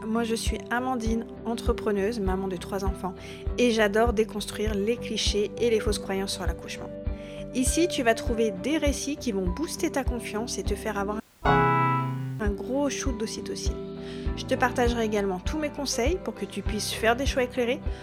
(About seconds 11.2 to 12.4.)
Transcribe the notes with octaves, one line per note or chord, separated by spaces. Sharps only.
C3 E3 A#3 E4 G#4 F#5 C#6